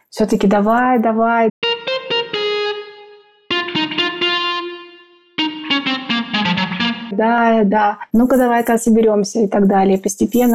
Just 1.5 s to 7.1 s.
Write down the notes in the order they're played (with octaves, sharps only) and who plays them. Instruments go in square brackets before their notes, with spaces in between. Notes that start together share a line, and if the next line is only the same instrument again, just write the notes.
[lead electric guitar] A#4
C5
A#4
G#4
F4
D#4
F4
F4
D#4
C#4
C4
A#3
G#3
F3
F#3
A#3